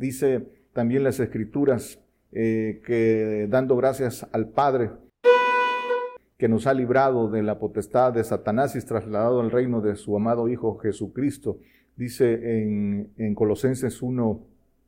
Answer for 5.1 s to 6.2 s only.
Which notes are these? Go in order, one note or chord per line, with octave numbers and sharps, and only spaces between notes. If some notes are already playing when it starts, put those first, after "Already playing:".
B4